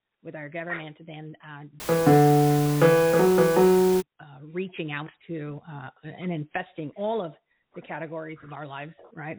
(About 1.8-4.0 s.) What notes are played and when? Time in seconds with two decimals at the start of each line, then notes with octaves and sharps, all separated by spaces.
1.89 E3
2.06 D3
2.82 E3
3.13 E3
3.19 F#3
3.38 E3
3.56 F#3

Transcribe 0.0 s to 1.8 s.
with our government then uh,